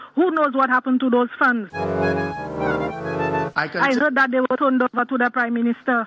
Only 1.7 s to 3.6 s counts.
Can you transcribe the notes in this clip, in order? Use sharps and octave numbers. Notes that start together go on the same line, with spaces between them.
F#2 C#3 E3 G#5
G#5
G#5
D2 C3 D#3 G3
G5
F#5
F5
F5
F#2 C#3 E3 A3 G5
G#5
A5
A5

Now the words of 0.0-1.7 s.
Who knows what happened to those funds?